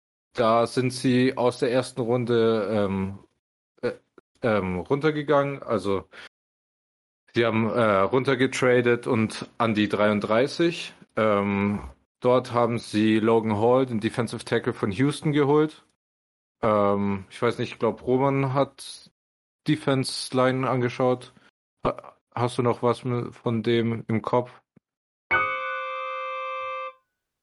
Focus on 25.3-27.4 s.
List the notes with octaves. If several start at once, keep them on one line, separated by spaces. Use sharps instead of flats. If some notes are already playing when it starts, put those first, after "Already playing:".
C5 D6 D#6 F#6 C#7